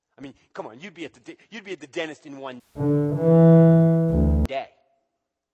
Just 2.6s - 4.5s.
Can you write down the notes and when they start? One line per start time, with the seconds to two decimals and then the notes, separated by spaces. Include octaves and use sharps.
2.78 D3
3.17 E3
4.10 D2